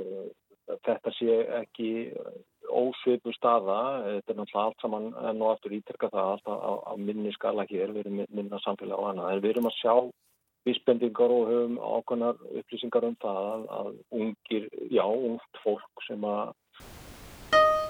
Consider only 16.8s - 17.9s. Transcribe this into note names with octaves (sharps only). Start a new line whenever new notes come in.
D#5